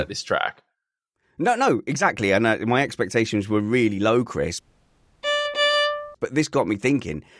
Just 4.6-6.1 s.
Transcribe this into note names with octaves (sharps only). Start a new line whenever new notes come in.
D5
D5